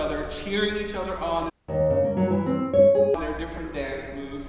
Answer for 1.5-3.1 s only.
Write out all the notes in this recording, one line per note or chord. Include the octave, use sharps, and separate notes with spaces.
D#2
C#3
A#3
F#3
E3
C4
C#5
G#4